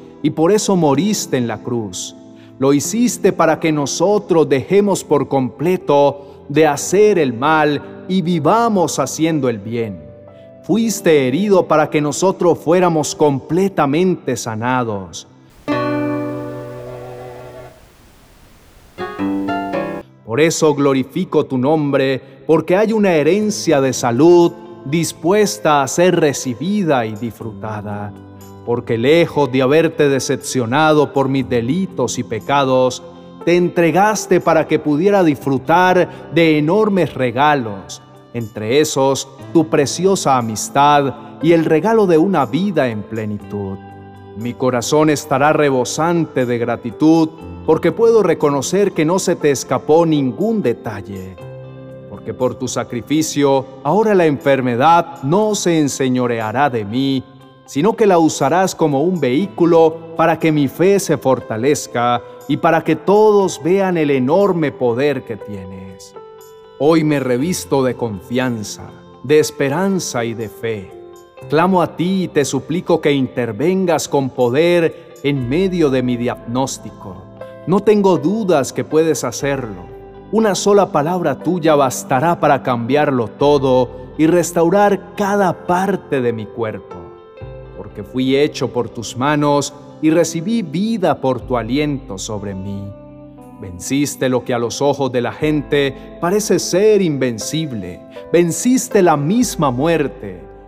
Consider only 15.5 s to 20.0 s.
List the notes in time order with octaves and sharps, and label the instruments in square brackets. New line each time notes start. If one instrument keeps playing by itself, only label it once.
[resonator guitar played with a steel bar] B2 D4
[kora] F#4 G#4 F5
G2 E5
A4 F5
E3 G3 C#4 F4